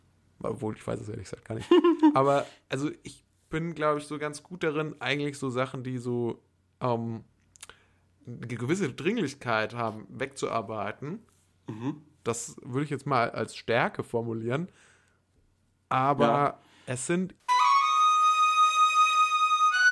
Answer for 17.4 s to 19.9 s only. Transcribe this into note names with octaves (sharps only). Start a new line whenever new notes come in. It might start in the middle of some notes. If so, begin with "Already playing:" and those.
B5
D#6
C#6
D#6
F#6